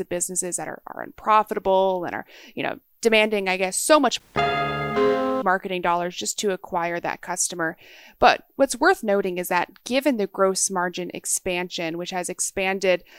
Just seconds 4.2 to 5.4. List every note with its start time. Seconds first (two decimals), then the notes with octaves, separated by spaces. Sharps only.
4.36 D2 G#4 F5
4.96 C4 G#4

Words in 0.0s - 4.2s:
of businesses that are, are unprofitable and are, you know, demanding, I guess, so much